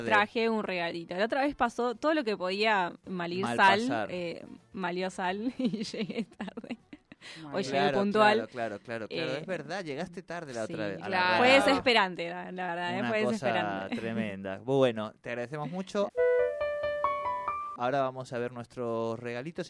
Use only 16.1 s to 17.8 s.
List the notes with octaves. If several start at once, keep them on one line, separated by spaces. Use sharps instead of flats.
B4 E5
D5
D5
D5
C#6
B5
D6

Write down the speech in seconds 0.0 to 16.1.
les traje un regalito la otra vez pasó todo lo que podía malir Mal sal eh, malió sal y llegué tarde Hoy bien. llegué puntual. Claro, claro, claro. Eh, es verdad, llegaste tarde la Sí, otra vez. claro. Fue desesperante, la, la verdad, ¿eh? Una fue cosa desesperante. tremenda. Bueno, te agradecemos mucho.